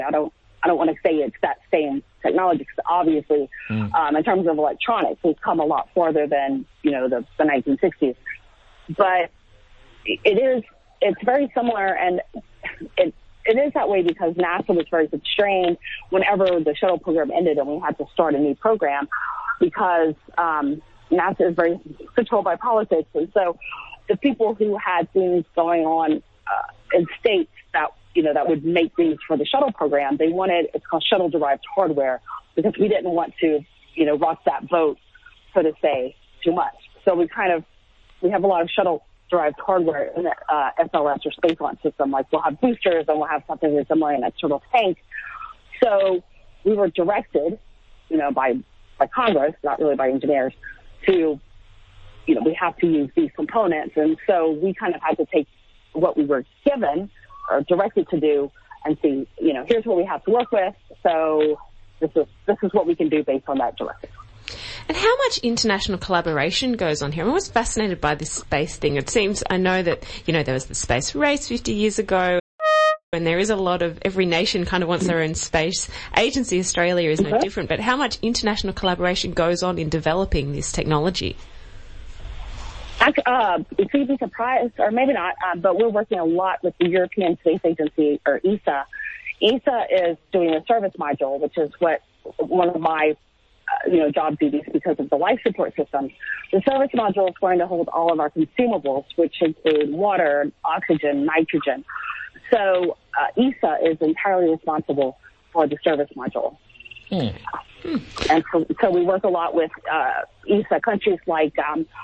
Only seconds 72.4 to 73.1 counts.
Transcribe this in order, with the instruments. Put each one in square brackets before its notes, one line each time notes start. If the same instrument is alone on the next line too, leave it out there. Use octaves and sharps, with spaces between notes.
[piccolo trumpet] D#5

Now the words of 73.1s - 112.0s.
and there is a lot of, every nation kind of wants their own space agency. Australia is no different, but how much international collaboration goes on in developing this technology? Uh, you'd be surprised, or maybe not, uh, but we're working a lot with the European Space Agency, or ESA. ESA is doing a service module, which is what one of my uh, you know, job duties because of the life support system. The service module is going to hold all of our consumables, which include water, oxygen, nitrogen. So uh, ESA is entirely responsible for the service module. Hmm. And so, so, we work a lot with uh, ESA countries like um,